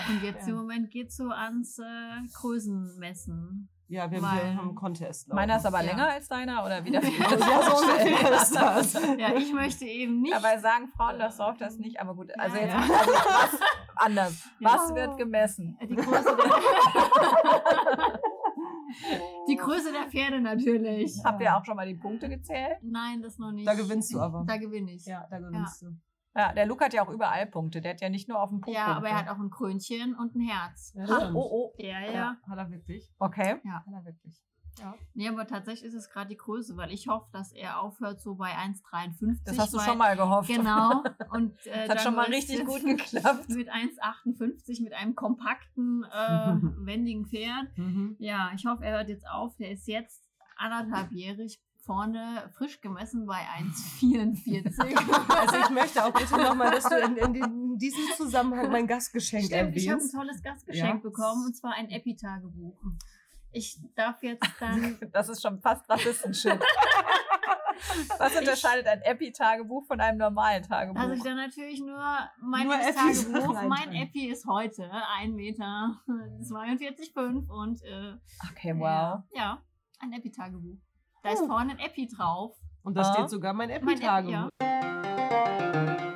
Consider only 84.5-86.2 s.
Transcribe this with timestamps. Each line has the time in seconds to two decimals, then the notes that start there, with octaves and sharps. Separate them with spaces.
84.60 C4
84.82 F3
85.04 G3
85.17 C4
85.31 A#3
85.45 G3
85.59 F3
85.73 D#3
85.87 F3
85.98 F3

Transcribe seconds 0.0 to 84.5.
und jetzt im Moment geht es so ans äh, Größenmessen. Ja, wir, wir haben einen Contest. laufen. Meiner ist aber Ja. länger als deiner oder wieder? Ja, so ungefähr ist das. Ja, ich möchte eben nicht. Aber sagen Frauen das oft das nicht. Aber gut, also Ja, jetzt ja. also was anders. Ja. Was wird gemessen? die Größe der, die Größe der Pferde natürlich. Habt ihr auch schon mal die Punkte gezählt? Nein, das noch nicht. Da gewinnst du aber. Da gewinne ich. Ja, da gewinnst du. Ja, der Luke hat ja auch überall Punkte. Der hat ja nicht nur auf dem Punkt. Ja, aber er hat Punkte. auch ein Krönchen und ein Herz. Ja, Oh, oh, oh. Ja, ja. Ja, hat er wirklich. Okay. Hat er wirklich. Nee, aber tatsächlich ist es gerade die Größe, weil ich hoffe, dass er aufhört so bei 1,53. Das hast du weil- schon mal gehofft. Genau. Und äh, Das hat schon mal richtig gut geklappt. Mit 1,58 mit einem kompakten, äh, wendigen Pferd. Mhm. Ja, ich hoffe, er hört jetzt auf. Der ist jetzt anderthalbjährig vorne frisch gemessen bei 1,44. Also ich möchte auch bitte nochmal, dass du in, in, in diesem Zusammenhang mein Gastgeschenk Stimmt, ich habe ein erwähnst. tolles Gastgeschenk Ja. bekommen und zwar ein Epi-Tagebuch. Ich darf jetzt dann. Das ist schon fast Rassistenshit. Was unterscheidet ein Epi-Tagebuch von einem normalen Tagebuch? Also ich dann natürlich nur mein Nur Tagebuch. Mein. Epi ist heute 1 Meter 42,5 und äh, okay, wow. ja, ein Epi-Tagebuch. Da ist Oh. vorne ein Epi drauf. Und da Ah. steht sogar mein Mein Epi-Tagebuch.